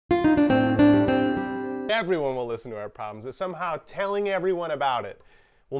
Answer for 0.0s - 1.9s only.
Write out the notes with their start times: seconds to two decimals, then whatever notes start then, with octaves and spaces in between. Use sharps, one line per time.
0.11 F4
0.24 D#4
0.37 D4
0.49 A2 C4
0.79 D4
0.94 G3
1.08 C4
1.37 G3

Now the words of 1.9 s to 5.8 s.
everyone will listen to our problems, that somehow telling everyone about it will